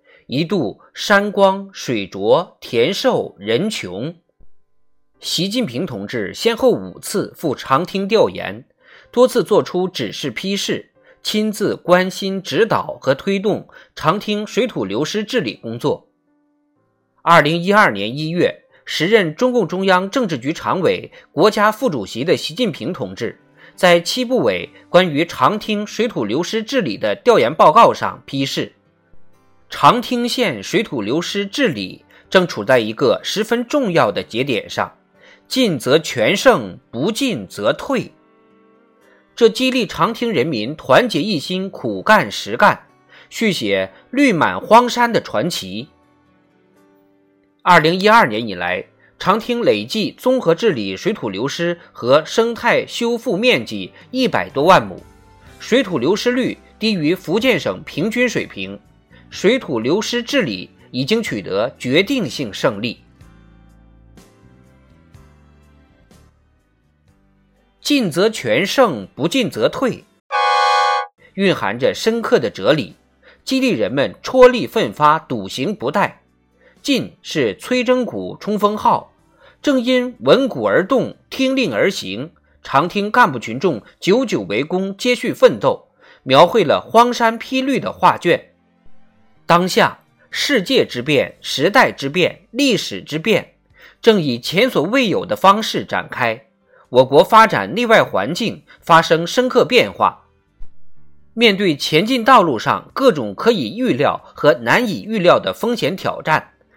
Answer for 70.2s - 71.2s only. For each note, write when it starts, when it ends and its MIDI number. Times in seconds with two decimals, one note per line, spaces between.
70.32 71.00 71
70.32 71.00 72
70.32 71.00 74
70.32 71.00 78
70.32 71.00 80
70.32 71.00 85